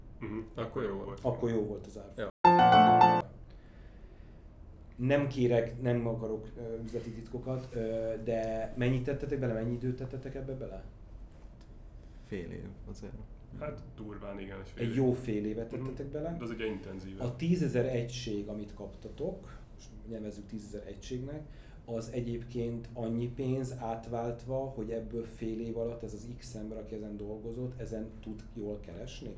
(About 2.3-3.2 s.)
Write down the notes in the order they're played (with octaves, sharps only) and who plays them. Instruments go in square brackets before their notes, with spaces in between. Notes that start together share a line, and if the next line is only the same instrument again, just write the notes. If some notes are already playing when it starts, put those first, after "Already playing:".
[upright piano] F3 A5
A#2 F#5
A3 F#5
A#2 F#5
F3 A5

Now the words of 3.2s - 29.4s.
Ja nem kérek, nem akarok üzleti titkokat, de mennyit tettetek bele, mennyi időt tettetek ebbe bele? Fél év azért. Hát durván igen. Fél Egy jó fél évet mhm. tettetek bele. De az ugye intenzív. A tízezer egység, amit kaptatok, most nevezzük tízezer egységnek, az egyébként annyi pénz átváltva, hogy ebből fél év alatt ez az X ember, aki ezen dolgozott, ezen tud jól keresni?